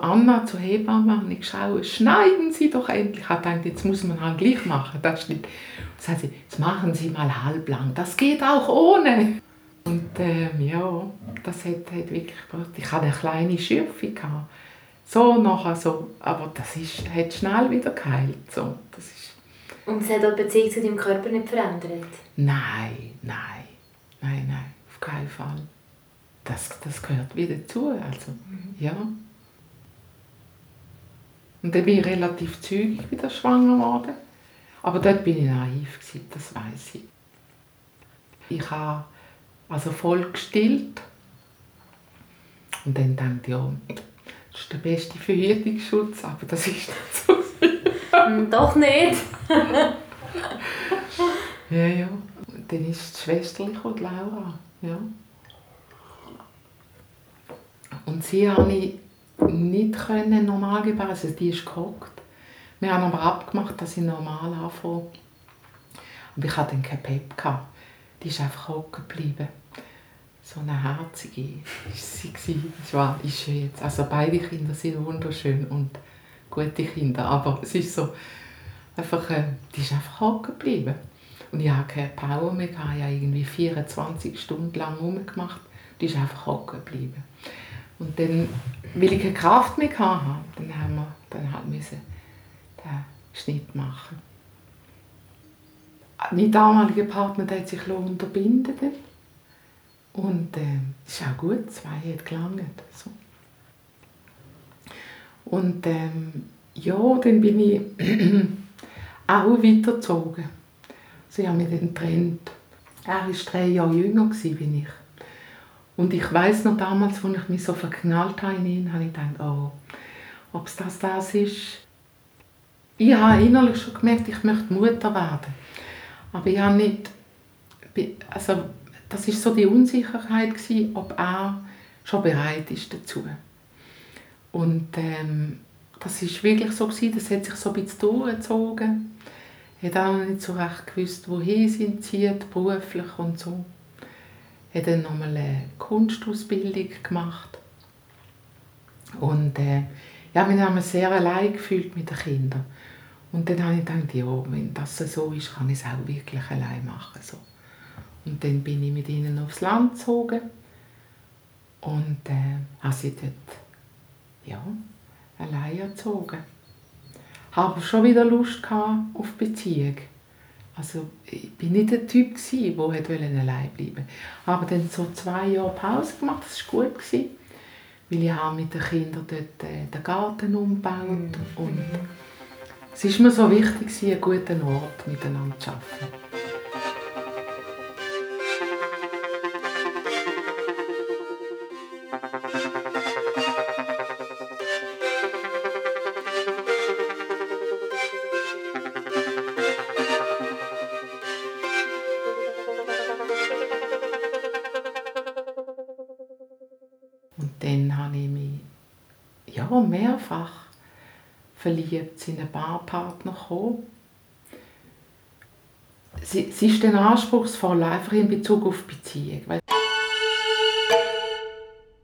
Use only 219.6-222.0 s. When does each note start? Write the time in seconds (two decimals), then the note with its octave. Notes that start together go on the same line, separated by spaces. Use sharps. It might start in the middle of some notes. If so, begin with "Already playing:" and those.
219.71 A4 B5 C#6 F#6
220.90 A#4 E5 A5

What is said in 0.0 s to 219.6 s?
Anna, zur Hebamme, habe ich geschaut, schneiden Sie doch endlich. Ich habe gedacht, jetzt muss man halt gleich machen. Das nicht. Dann sie, jetzt machen Sie mal halblang. Das geht auch ohne. Und ähm, ja, das hat, hat wirklich Ich hatte eine kleine Schürfe. Gehabt. So nachher so, aber das ist, hat schnell wieder geheilt. So, das ist Und es hat auch die Beziehung zu deinem Körper nicht verändert? Nein, nein, nein, nein, auf keinen Fall. Das, das gehört wieder dazu. Also, mhm. ja. Und dann bin ich relativ zügig wieder schwanger geworden. Aber dort bin ich naiv, gewesen, das weiß ich. Ich habe also voll gestillt. Und dann ich, ja, das ist der beste Verhütungsschutz, aber das ist nicht so. Hm, doch nicht. ja, ja. Und dann ist die Schwester die Laura. Ja. Und sie konnte ich nicht können normal gebären, also die ist gehockt. Wir haben aber abgemacht, dass ich normal anfange. Aber ich hatte dann kein Pep. Die ist einfach hocken geblieben so eine herzige ist sie Es war, ist jetzt. Also beide Kinder sind wunderschön und gute Kinder, aber es ist so einfach, äh, die ist einfach hocken geblieben. Und ich hatte keine Power mehr, ich habe ja irgendwie 24 Stunden lang rumgemacht. Die ist einfach hocken geblieben. Und dann, weil ich keine Kraft mehr hatte, dann haben wir dann halt müssen den Schnitt machen. Mein damaliger Partner der hat sich unterbinden und äh, ist auch gut, zwei hat gelangt. So. Und ähm, ja, dann bin ich auch weitergezogen. Also ich habe mich dann getrennt. Er war drei Jahre jünger als ich. Und ich weiß noch damals, als ich mich so verknallt habe in ihn, habe ich gedacht, oh, ob es das das ist. Ich habe innerlich schon gemerkt, ich möchte Mutter werden. Aber ich habe nicht, also das ist so die Unsicherheit gewesen, ob er schon bereit ist dazu. Und ähm, das ist wirklich so gewesen, das hat sich so ein bisschen durchgezogen. Er hat auch nicht so recht gewusst, wohin sie zieht, beruflich und so. Er hat dann nochmal eine Kunstausbildung gemacht. Und äh, ja, wir haben uns sehr allein gefühlt mit den Kindern. Und dann habe ich gedacht, ja, wenn das so ist, kann ich es auch wirklich allein machen. So. Und dann bin ich mit ihnen aufs Land gezogen und äh, habe sie dort ja, allein erzogen. Habe schon wieder Lust auf Beziehung. Also ich bin nicht der Typ, der allein bleiben wollte. Habe dann so zwei Jahre Pause gemacht, das war gut. Weil ich habe mit den Kindern dort äh, den Garten umgebaut. Mhm. Und es war mir so wichtig, einen guten Ort miteinander zu arbeiten. Verliebt, sind ein paar Partner gekommen. Es ist dann anspruchsvoll, einfach in Bezug auf Beziehung. Weil